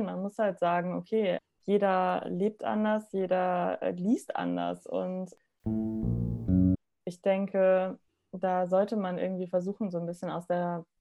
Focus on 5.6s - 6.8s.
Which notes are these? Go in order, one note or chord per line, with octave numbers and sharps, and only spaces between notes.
A2
A#1
F#2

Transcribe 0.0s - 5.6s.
Man muss halt sagen, okay, jeder lebt anders, jeder äh, liest anders. Und